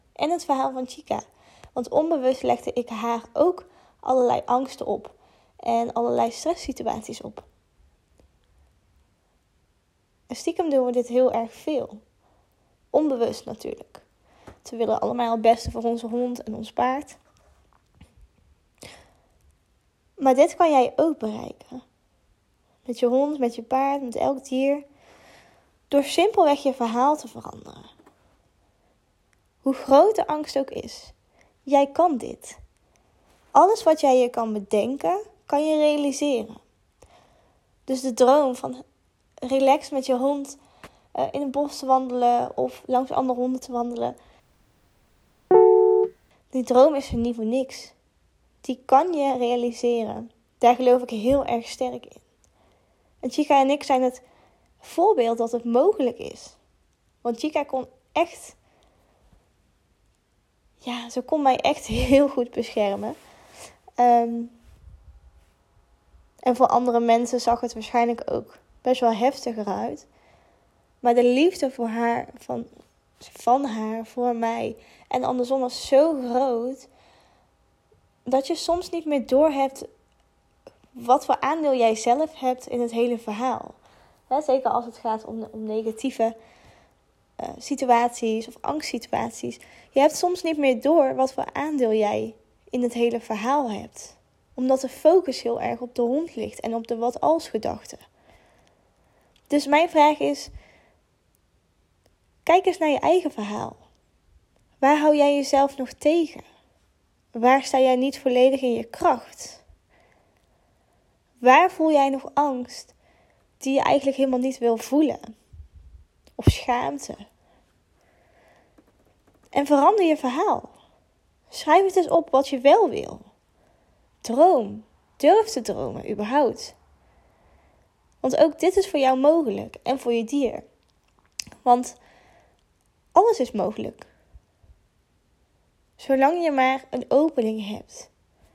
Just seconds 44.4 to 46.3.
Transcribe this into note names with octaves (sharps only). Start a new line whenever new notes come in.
F#4 A4